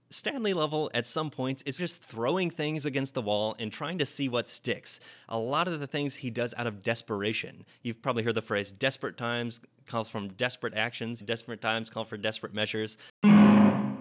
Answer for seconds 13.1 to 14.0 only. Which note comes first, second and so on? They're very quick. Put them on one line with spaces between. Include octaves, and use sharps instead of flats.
G#3 E3 G#2 F#3 C3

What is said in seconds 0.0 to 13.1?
Stanley Lovell at some points is just throwing things against the wall and trying to see what sticks. A lot of the things he does out of desperation. You've probably heard the phrase desperate times calls from desperate actions, desperate times call for desperate measures.